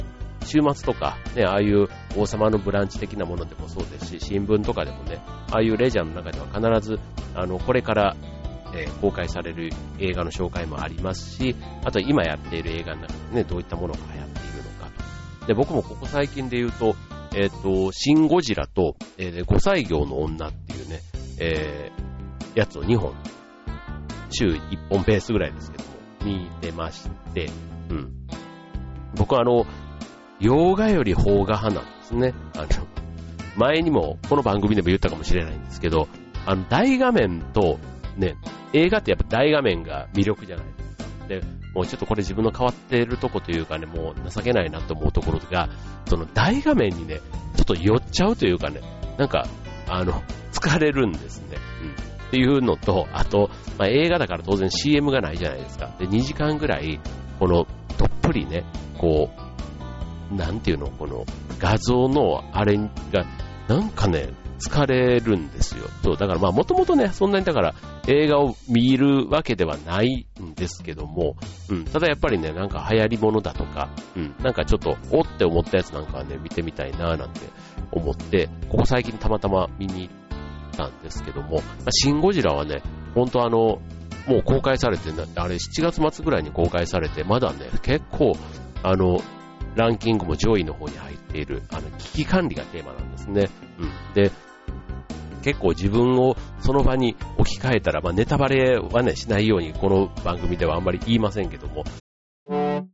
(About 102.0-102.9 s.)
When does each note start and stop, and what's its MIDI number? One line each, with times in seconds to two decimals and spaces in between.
102.49 102.78 50
102.49 102.79 54